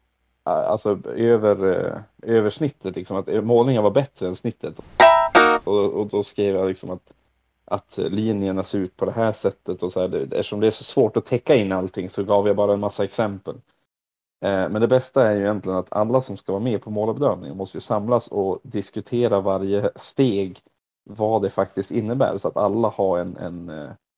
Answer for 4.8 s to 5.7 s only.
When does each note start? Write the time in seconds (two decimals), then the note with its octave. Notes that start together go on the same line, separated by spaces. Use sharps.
5.00 E5 G5 A#5 B5
5.35 A#3 D#4 F#4 A#4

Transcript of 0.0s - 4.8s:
alltså över, eh, över snittet, liksom, att eh, målningen var bättre än snittet.